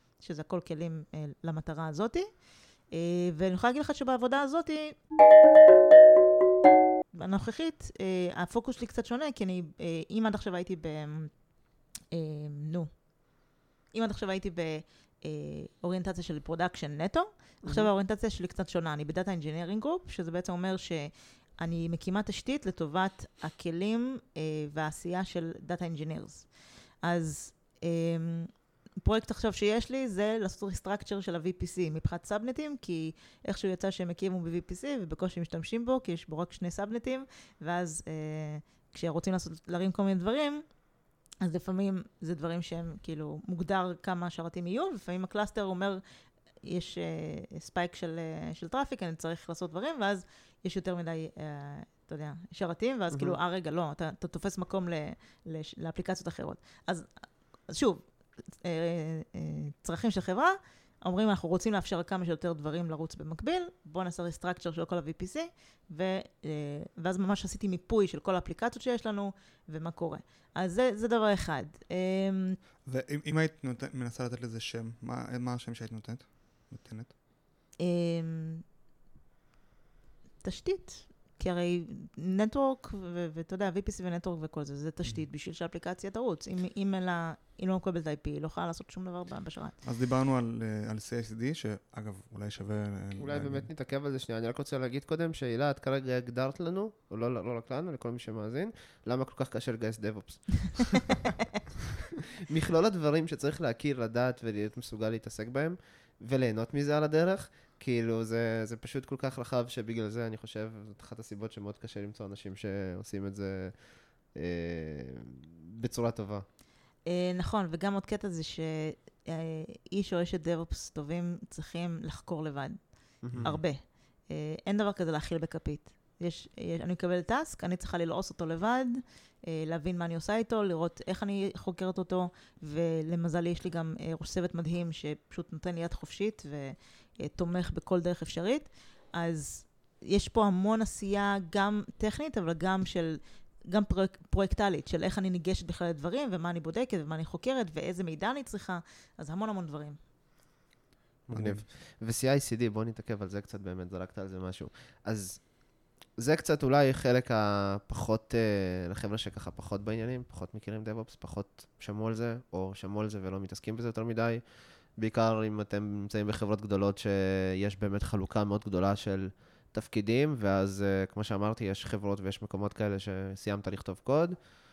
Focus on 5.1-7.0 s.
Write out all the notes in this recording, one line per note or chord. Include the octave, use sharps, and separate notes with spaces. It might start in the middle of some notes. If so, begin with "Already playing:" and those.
Already playing: D#4
B4 D#5 G#5
D#5
D#4 C#5
D#5
F#4 C#5
B4 D#5
F#4
F#4
D#4 C#5 F#5